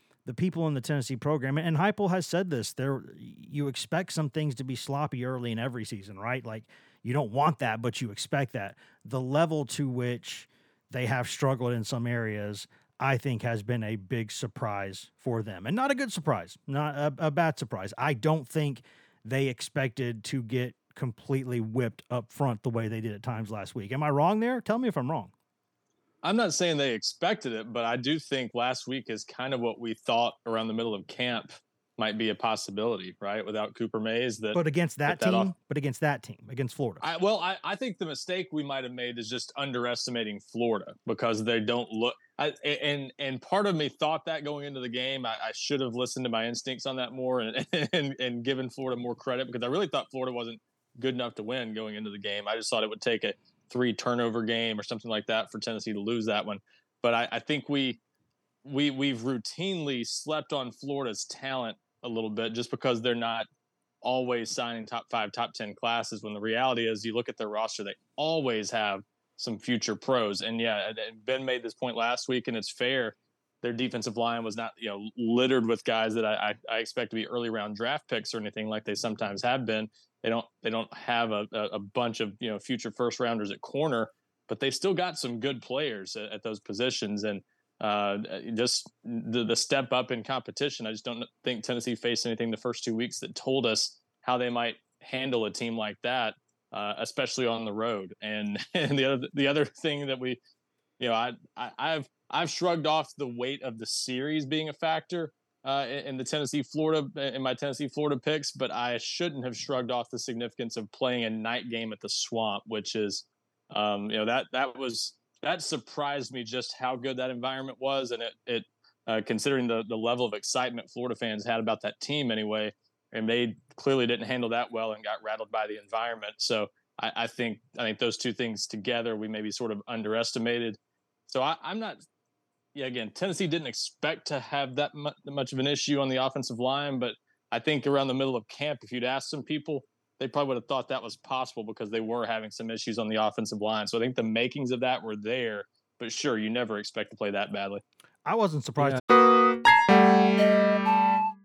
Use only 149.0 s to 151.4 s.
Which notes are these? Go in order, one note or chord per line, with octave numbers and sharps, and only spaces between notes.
A#3 F#4 B4 D#6
A5 A#5 G#6 C7
G3 A3 F#5
D#5
A5